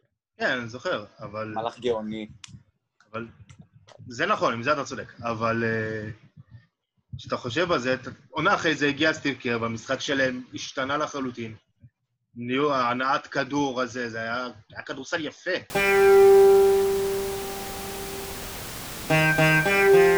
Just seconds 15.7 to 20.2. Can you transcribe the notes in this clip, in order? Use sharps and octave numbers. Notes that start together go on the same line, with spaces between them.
G3
D#3
D#3
G3
F3